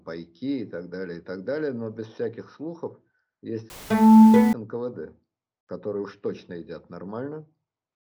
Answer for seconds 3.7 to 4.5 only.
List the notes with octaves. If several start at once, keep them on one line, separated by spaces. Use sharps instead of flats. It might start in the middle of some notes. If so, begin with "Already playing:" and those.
A3
B3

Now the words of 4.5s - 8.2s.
НКВД, которые уж точно едят нормально,